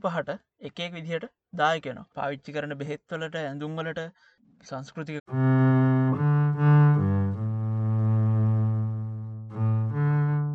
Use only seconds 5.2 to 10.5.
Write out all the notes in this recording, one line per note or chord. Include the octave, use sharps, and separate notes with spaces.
C3
D3
D3
G2
A2
A2
D3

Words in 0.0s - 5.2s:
පහට එකෙක් විදිහට දායකන පාවිච්චි කරන බෙහෙත්වලට ඇඳුම්වලට සංස්කෘතික